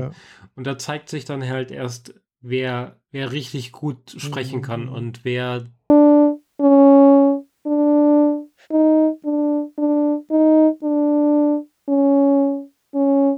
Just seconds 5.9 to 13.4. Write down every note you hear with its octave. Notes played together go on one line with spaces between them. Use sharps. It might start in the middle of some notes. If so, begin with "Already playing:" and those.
Already playing: D4
C#4
D4
D#4
D4
D4
D#4
D4
C#4
C#4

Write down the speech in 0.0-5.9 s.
Ja. Und da zeigt sich dann halt erst, wer, wer richtig gut sprechen Mhm. kann und wer